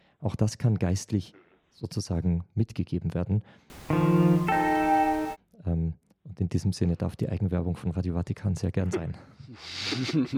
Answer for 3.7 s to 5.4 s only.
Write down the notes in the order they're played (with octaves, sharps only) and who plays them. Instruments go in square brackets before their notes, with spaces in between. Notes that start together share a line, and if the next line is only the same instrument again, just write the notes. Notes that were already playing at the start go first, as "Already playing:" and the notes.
[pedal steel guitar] D#3 F3
[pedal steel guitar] D#4 A4 [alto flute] G5